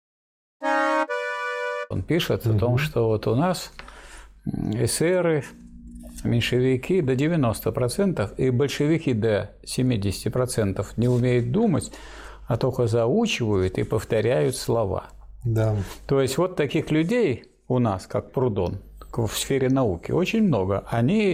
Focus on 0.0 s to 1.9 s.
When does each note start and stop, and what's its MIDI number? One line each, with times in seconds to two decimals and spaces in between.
0.63 1.03 61
0.63 1.03 63
0.63 1.03 73
0.63 1.03 75
1.10 1.83 71
1.10 1.83 74